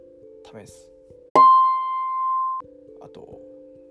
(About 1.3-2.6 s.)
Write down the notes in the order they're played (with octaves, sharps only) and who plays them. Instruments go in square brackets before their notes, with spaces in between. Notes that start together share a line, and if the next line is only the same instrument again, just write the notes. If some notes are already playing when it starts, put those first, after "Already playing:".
[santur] C6